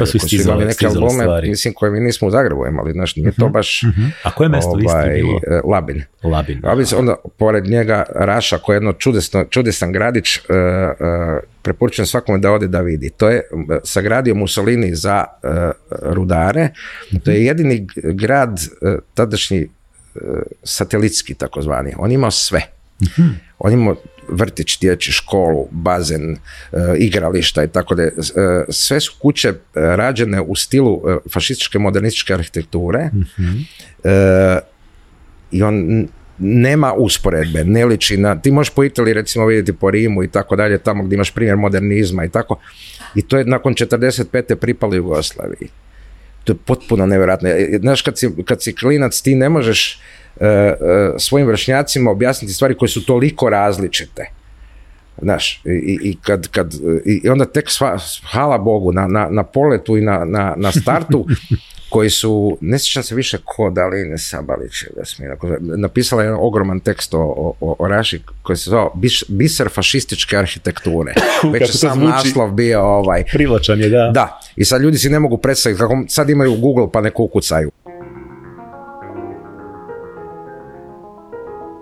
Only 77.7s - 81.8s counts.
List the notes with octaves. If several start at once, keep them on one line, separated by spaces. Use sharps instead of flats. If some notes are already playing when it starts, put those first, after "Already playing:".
F3 F4
C2
C2
C2
F2
A#3
C#4
C#4
G2 F4
E4
A#3 F4
G4
E3 G#4
G2
F2 G#4
F2
C3 A#4
F2
E3 G#4
E3
C3
C#2
F3
G#3
G#3
E4
C3 A#4
F2 G#4
E4